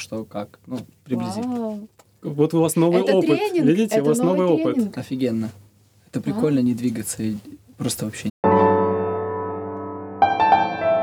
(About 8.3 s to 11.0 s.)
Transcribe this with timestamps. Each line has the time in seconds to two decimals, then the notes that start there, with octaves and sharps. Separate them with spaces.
8.44 G2 F#3 A3 A5
8.52 B5
8.59 A5
10.22 G5
10.40 A5
10.52 G5
10.81 E5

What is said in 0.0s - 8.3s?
что как. Ну, приблизительно. Вау. Вот у вас новый Это опыт. тренинг, Видите, это у вас новый, опыт. тренинг. Офигенно. Это прикольно не двигаться и просто вообще